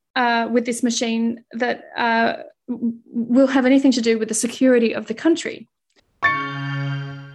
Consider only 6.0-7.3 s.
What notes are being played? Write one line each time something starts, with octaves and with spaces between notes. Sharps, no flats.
C#3 C#6 F6 G6 A6 C#7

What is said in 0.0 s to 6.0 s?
uh, with this machine that uh, will have anything to do with the security of the country?